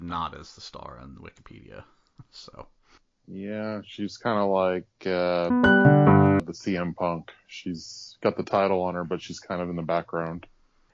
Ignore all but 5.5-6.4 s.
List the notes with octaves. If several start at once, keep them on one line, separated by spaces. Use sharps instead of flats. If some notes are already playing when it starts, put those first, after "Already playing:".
Already playing: B3
G3 F#6
D3
G2